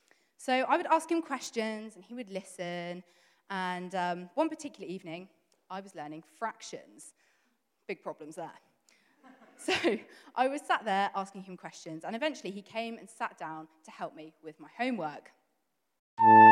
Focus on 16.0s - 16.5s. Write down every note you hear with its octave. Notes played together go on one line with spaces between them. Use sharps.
A2 A5